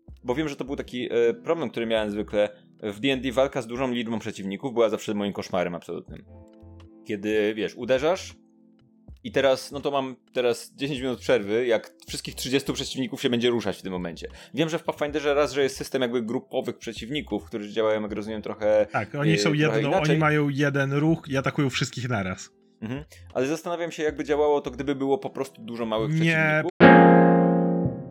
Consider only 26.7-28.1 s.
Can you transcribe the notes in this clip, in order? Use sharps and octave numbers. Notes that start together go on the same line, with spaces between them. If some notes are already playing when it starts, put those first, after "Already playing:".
F3 G#3 A#3 C4 C#4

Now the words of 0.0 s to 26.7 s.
bo wiem, że to był taki e, problem, który miałem zwykle. W D&D walka z dużą liczbą przeciwników była zawsze moim koszmarem absolutnym. Kiedy, wiesz, uderzasz i teraz, no to mam teraz 10 minut przerwy, jak wszystkich 30 przeciwników się będzie ruszać w tym momencie. Wiem, że w Pathfinderze raz, że jest system jakby grupowych przeciwników, którzy działają, jak rozumiem, trochę Tak, oni Yy, są jedną, oni mają jeden ruch i atakują wszystkich naraz. Mhm. Ale zastanawiam się, jakby działało to, gdyby było po prostu dużo małych Nie, przeciwników.